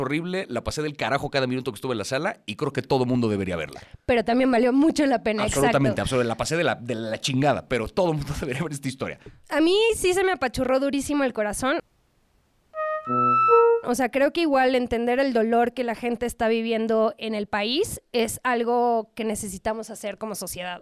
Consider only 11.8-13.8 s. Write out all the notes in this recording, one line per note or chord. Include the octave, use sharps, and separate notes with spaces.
D#5
B2 E6
A#4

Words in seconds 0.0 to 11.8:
horrible, la pasé del carajo cada minuto que estuve en la sala y creo que todo mundo debería verla. Pero también valió mucho la pena, Absolutamente, absolutamente. La pasé de la, de la chingada, pero todo el mundo debería ver esta historia. A mí sí se me apachurró durísimo el corazón.